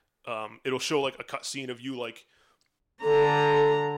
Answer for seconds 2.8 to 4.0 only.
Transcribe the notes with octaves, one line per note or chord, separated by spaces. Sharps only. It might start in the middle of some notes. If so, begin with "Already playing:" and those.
D3 A4 A#5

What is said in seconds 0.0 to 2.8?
um, it'll show like a cut scene of you like